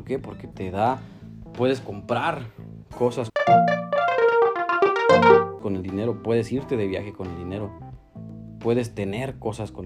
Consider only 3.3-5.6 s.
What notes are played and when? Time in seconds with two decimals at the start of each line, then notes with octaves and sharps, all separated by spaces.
3.36 D5
3.47 A#2 F3 A#3 F5
3.68 D5
3.93 D5
3.98 F5
4.08 C5
4.18 A#4
4.28 A#4
4.42 G4
4.56 F4
4.69 F4
4.82 G4
4.96 A#4
5.09 G2 F3 A#3 C5
5.22 A#4
5.30 G4